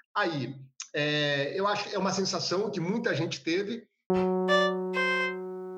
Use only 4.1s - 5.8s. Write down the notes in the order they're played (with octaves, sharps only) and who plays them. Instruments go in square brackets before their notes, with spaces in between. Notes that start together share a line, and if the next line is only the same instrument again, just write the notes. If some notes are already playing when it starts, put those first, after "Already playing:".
Already playing: [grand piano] F#3
[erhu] D5
C5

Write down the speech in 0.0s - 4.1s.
Aí, é, eu acho que é uma sensação que muita gente teve,